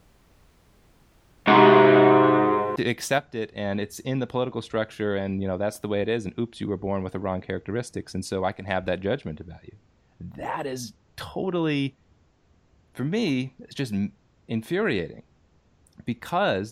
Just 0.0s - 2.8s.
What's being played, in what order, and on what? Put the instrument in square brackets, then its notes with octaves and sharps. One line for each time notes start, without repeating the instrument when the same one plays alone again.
[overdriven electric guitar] G#2 [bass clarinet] C3 [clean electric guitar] D#4 F#4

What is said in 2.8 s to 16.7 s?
to accept it, and it's in the political structure, and you know that's the way it is. And oops, you were born with the wrong characteristics, and so I can have that judgment about you. That is totally, for me, it's just infuriating, because